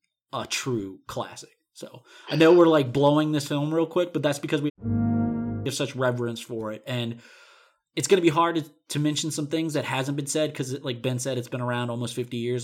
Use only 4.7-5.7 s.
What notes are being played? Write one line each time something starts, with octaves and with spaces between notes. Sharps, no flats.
G#1 G#2 A#3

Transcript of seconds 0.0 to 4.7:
a true classic. So I know we're like blowing this film real quick, but that's because we